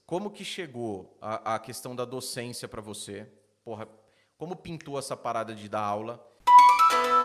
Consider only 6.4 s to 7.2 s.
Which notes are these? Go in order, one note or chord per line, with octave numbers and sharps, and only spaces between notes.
B5
C#6
D6
E6
B3 E4 A4 F#6
E6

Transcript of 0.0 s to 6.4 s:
Como que chegou a, a questão da docência para você? Porra, como pintou essa parada de dar aula?